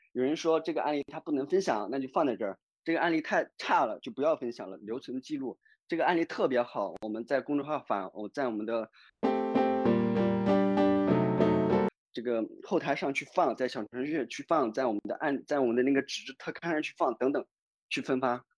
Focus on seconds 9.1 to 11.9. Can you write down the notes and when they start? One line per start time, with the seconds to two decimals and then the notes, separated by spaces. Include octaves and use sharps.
9.23 A3 C4 G4
9.55 A3 C4 G4
9.85 A#2 G3 A#3
10.15 A#2 G3 A#3
10.46 G3 D4 G4
10.77 G3 D4 G4
11.07 C3 F#3 A3 D#4
11.38 C3 F#3 A3 D#4
11.70 G3 A#3 F#4 A4 C5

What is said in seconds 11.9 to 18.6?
这个后台上去放，在小程序去放，在我们的案，在我们的那个纸质特刊上去放，等等，去分发。